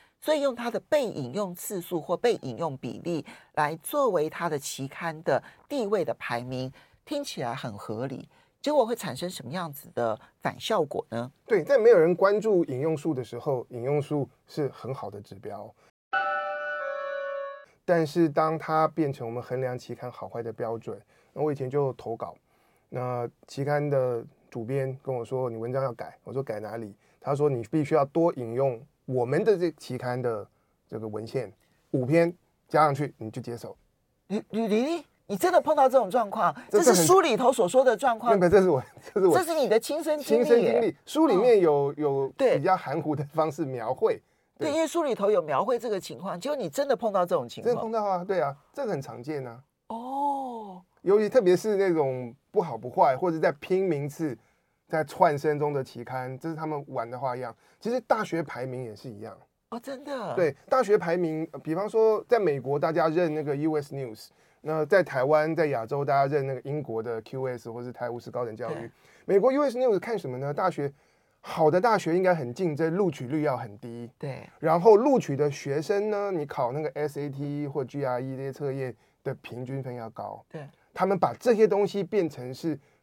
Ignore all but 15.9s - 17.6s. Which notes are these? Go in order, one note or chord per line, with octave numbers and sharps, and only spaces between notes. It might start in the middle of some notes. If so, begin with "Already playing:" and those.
D5 G5 E6 F#6
C#5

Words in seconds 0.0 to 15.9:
所以用它的被引用次数或被引用比例来作为它的期刊的地位的排名，听起来很合理。结果会产生什么样子的反效果呢？对，在没有人关注引用数的时候，引用数是很好的指标。